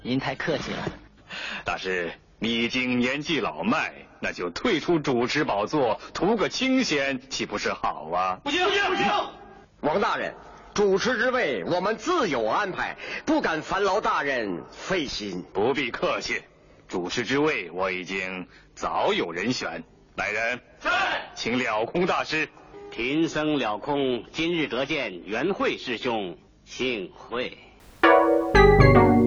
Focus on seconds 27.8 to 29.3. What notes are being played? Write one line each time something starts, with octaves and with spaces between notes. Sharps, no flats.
E4 A#4 B4 C#5 D5 F#5
G1 G4 G#4 B6
G1 B2 C#5 C7
A#3 D4 F#4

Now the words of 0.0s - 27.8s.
您太客气了。大师，你已经年纪老迈，那就退出主持宝座，图个清闲，岂不是好啊？不行不行不行！王大人，主持之位我们自有安排，不敢烦劳大人费心。不必客气，主持之位我已经早有人选。来人，是，请了空大师。贫僧了空，今日得见元慧师兄，幸会。